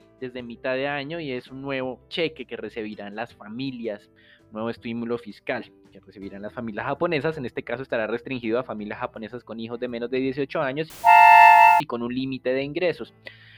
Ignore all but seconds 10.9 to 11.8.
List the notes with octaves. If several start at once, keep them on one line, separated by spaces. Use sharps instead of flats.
F5 A5 A#5